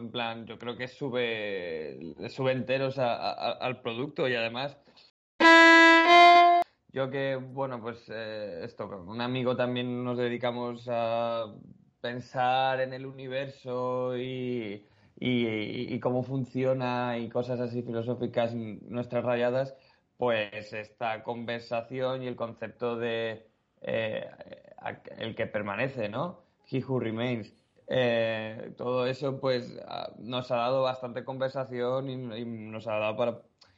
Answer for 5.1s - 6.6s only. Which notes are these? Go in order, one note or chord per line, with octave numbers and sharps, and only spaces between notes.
E4
F4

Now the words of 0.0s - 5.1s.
En plan, yo creo que sube, sube enteros al producto y además,